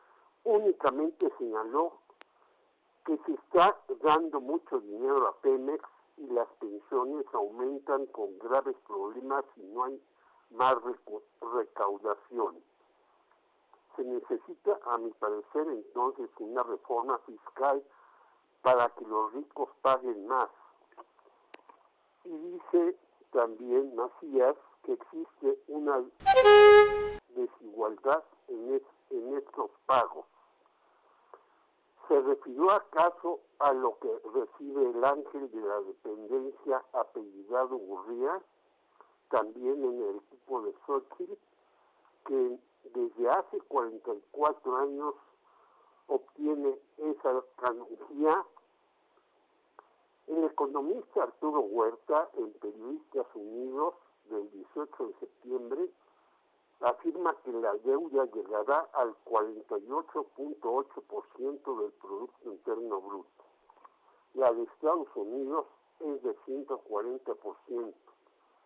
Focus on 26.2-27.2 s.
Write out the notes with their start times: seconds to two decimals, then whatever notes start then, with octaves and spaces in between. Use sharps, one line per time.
26.26 G5
26.35 C5
26.44 G#4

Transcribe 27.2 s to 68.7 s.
desigualdad en, en estos pagos. ¿Se refirió acaso a lo que recibe el ángel de la dependencia apellidado Gurría, también en el equipo de Xochitl, que desde hace 44 años obtiene esa canonjía? El economista Arturo Huerta, en Periodistas Unidos del 18 de septiembre, afirma que la deuda llegará al 48.8% del Producto Interno Bruto. La de Estados Unidos es de 140%.